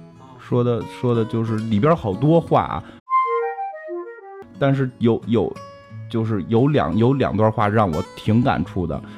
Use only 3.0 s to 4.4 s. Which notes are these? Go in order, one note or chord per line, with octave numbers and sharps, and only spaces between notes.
C6
A#4
G5
G5
D#5
F4
A#4
G4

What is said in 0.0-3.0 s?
说的说的就是里边好多话啊，